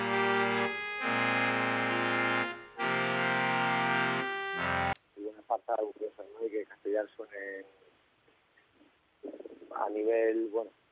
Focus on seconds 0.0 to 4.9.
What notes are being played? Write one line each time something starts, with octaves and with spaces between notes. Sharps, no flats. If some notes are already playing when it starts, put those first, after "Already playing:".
Already playing: A#2 G3 A#3
G4
G#4
A#2 G#3 C4
F4
C3 F3 A#3 G4
F2 C3 G3